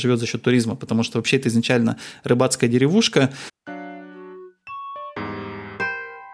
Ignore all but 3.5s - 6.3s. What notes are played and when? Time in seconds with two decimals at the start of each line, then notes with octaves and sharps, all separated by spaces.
3.67 F#3 D4 F5 F#6
4.12 F#4
4.67 C#6 E7
4.96 D5
5.16 E2 G#2 G3 G4
5.80 A#4 C5 G5 B5 D7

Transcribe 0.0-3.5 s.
живет за счет туризма, потому что вообще это изначально рыбацкая деревушка,